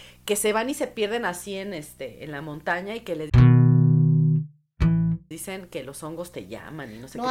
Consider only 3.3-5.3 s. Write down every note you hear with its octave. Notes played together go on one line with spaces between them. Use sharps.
B2 D#3
A1 E3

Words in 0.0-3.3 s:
Que se van y se pierden así en este en la montaña y que les